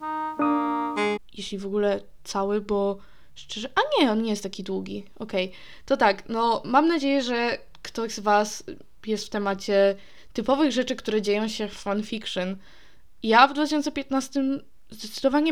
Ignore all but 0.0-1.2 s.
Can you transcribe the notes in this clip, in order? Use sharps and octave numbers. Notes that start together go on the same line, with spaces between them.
D#4
A#3 D4 D#6
G#3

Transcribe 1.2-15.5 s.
jeśli w ogóle cały, bo szczerze... A nie, on nie jest taki długi. Okej, to tak, no mam nadzieję, że ktoś z Was jest w temacie typowych rzeczy, które dzieją się w fanfiction. Ja w 2015 zdecydowanie